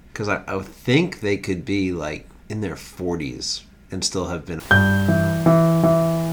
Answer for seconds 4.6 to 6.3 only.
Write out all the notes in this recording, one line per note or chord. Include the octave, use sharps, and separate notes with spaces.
G2 G6
E3
E3
E3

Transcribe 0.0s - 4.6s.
because I, I think they could be like in their 40s and still have been